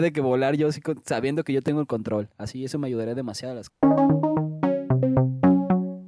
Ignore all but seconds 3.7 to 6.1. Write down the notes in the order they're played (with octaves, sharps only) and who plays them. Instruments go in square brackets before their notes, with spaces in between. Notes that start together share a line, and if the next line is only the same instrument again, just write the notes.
[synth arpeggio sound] D#3 [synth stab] C#4
[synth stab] D#4
C#4
[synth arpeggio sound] D#3
[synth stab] D#4
[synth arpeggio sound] D#3
[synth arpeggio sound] F#3 [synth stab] C#4
[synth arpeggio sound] C3
[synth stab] C4
[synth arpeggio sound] C3
[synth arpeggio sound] F#3 [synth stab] C#4
[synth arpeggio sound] F#3